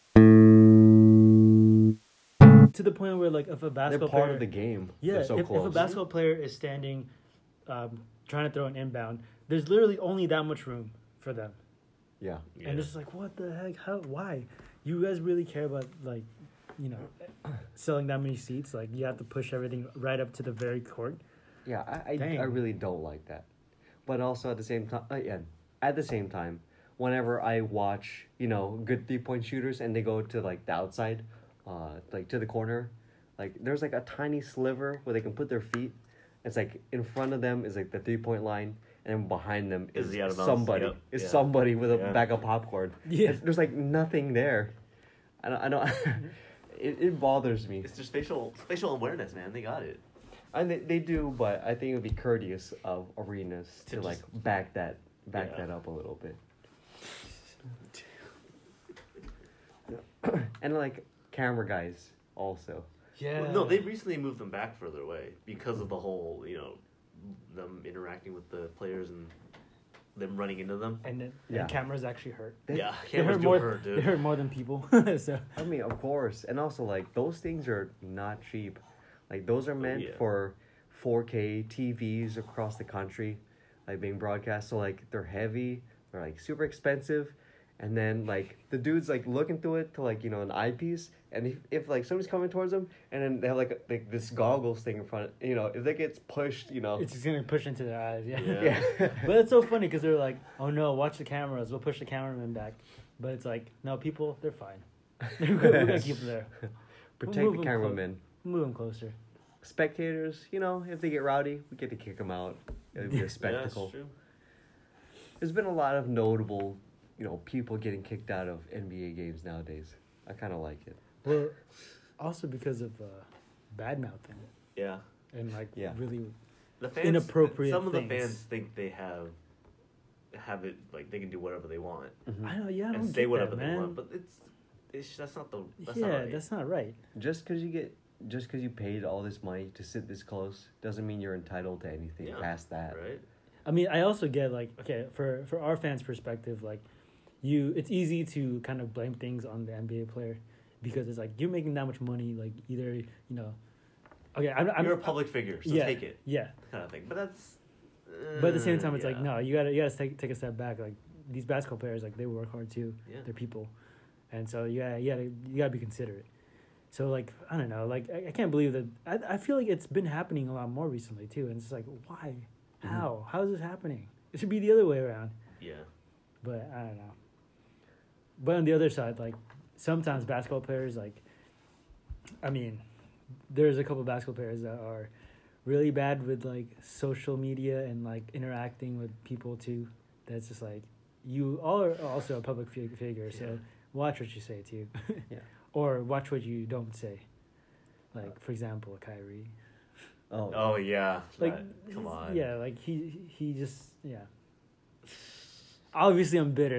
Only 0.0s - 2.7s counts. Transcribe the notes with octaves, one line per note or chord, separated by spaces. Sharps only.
A2
A2 C#3 G#3 A3